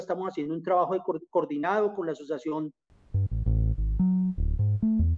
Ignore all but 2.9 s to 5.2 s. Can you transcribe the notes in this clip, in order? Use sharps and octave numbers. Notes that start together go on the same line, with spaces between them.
G2
A1
A1
G#1
F#3
D1
G#2
A3
E2